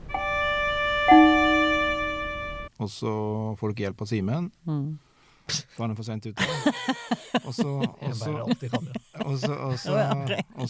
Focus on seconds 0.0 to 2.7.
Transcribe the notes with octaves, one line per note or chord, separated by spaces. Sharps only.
D5 G5
D#4 F#5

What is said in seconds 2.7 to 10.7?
Og så får du ikke hjelp av Simen. Mm. For han er for seint ute. Og så, og så, og så, så, Ja, ok.